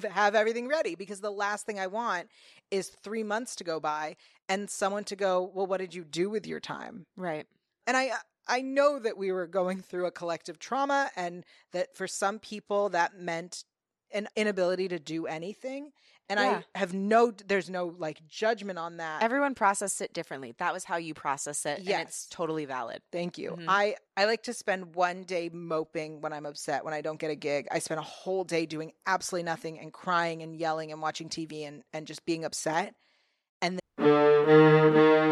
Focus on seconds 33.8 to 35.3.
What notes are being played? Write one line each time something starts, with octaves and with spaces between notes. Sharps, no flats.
D3
D#3
D#3